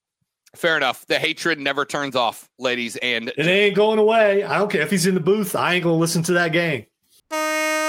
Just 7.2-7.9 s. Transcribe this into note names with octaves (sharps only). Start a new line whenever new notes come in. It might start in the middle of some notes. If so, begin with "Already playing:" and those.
D#4